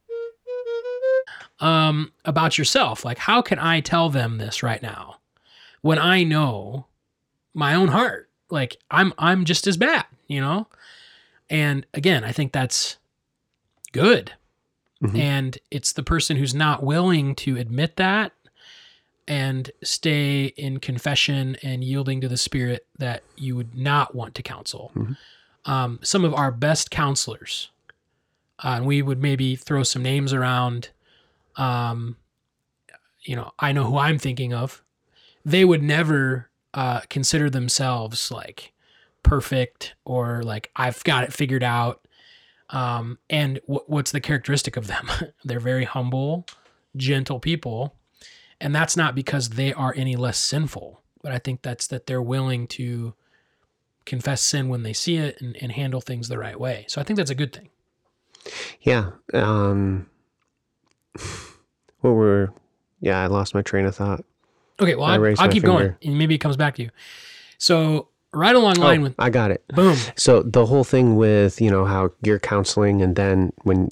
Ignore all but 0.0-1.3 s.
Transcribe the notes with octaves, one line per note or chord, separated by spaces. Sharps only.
A#4
B4
A#4
B4
C5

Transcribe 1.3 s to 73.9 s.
um about yourself. Like how can I tell them this right now when I know my own heart like I'm I'm just as bad you know and again I think that's good Mhm. and it's the person who's not willing to admit that and stay in confession and yielding to the spirit that you would not want to counsel. Mhm. Um, some of our best counselors, uh, and we would maybe throw some names around. Um, you know, I know who I'm thinking of. They would never uh, consider themselves like perfect or like I've got it figured out. Um, and wh- what's the characteristic of them? They're very humble, gentle people. And that's not because they are any less sinful, but I think that's that they're willing to confess sin when they see it and, and handle things the right way. So I think that's a good thing. Yeah. Um, what were? Yeah, I lost my train of thought. Okay, well, I I'll, I'll keep going and maybe it comes back to you. So, right along line oh, with I got it. boom. So the whole thing with you know how you're counseling, and then when